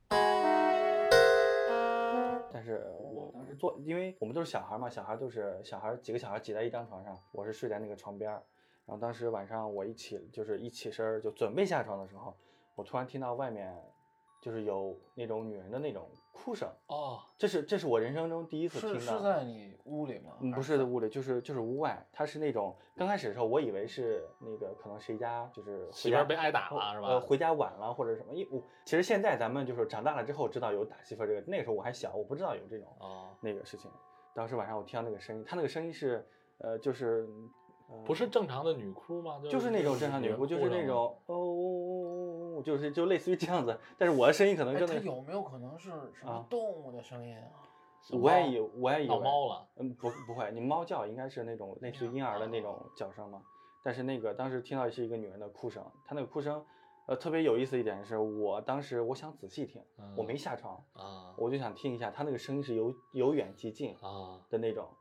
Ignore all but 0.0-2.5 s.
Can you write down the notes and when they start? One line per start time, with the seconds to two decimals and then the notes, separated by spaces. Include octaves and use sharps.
0.11 G#3 F#4 G#5 B5
0.43 D#4 E5
0.78 G#4
1.12 A#4 C5 F#5
1.67 A#3
2.12 B3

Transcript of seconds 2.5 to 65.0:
但是我当时坐，因为我们都是小孩嘛，小孩都是小孩几个小孩挤在一张床上，我是睡在那个床边儿，然后当时晚上我一起就是一起身就准备下床的时候，我突然听到外面就是有那种女人的那种哭声，哦，这是这是我人生中第一次听是到。是在你屋里吗？嗯，不是在屋里，就是就是屋外，它是那种刚开始的时候，我以为是那个可能谁家就是媳妇儿被挨打了是吧？呃，回家晚了或者什么，因为我其实现在咱们就是长大了之后知道有打媳妇儿这个，那个时候我还小，我不知道有这种哦，那个事情。当时晚上我听到那个声音，他那个声音是呃就是呃不是正常的女哭吗？就是那种正常女哭，就是那人种哦就是就类似于这样子，但是我的声音可能哎，真的它有没有可能是什么啊动物的声音啊？我也以我也以为闹猫了，嗯，不不会，你猫叫应该是那种类似于婴儿的那种叫声嘛。但是那个当时听到是一个女人的哭声，她那个哭声，呃，特别有意思一点是我当时我想仔细听，嗯我没下床，啊我就想听一下她那个声音是由由远及近啊的那种。